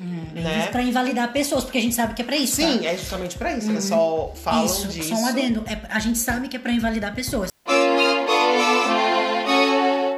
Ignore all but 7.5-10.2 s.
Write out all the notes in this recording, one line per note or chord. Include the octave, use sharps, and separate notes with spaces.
A#3 C#4 F4 D6 E6
D#6 F6
B3 D4 F4 A4 C#6 D#6
D6 E6
A3 C4 F4
C#4 F#4 A4 C#6 D#6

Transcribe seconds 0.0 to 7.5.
né? Pra invalidar pessoas, porque a gente sabe que é pra isso. Sim, tá? é justamente pra isso. Eles só falam isso, disso. só um adendo. É, a gente sabe que é pra invalidar pessoas.